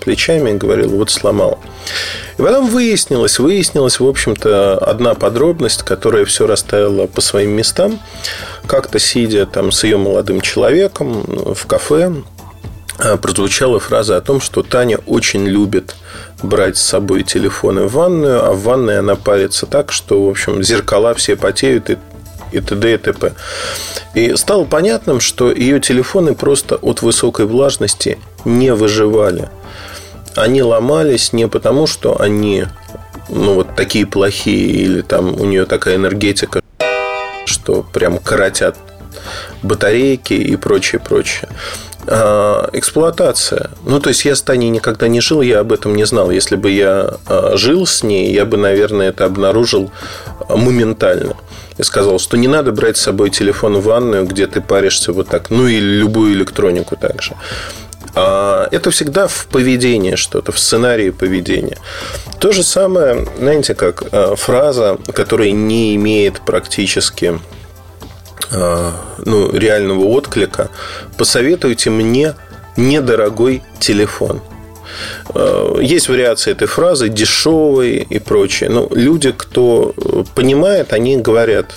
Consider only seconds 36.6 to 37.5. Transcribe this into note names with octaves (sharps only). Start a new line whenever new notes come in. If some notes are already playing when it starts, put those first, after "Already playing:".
G4 B4 D#5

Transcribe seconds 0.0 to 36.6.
плечами и говорила, вот сломал. И потом выяснилось, выяснилась, в общем-то, одна подробность, которая все расставила по своим местам. Как-то сидя там с ее молодым человеком в кафе, прозвучала фраза о том, что Таня очень любит брать с собой телефоны в ванную, а в ванной она парится так, что, в общем, зеркала все потеют и и т.д. и т.п. И стало понятным, что ее телефоны просто от высокой влажности не выживали. Они ломались не потому, что они ну, вот такие плохие, или там у нее такая энергетика,